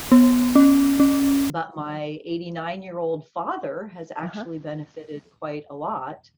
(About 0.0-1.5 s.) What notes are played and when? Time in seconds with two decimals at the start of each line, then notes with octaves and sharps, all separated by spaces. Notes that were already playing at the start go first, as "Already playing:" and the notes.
0.12 B3
0.56 C#4
1.00 C#4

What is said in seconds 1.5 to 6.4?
But my 89 year old father has uh-huh. actually uh-huh. benefited quite a lot.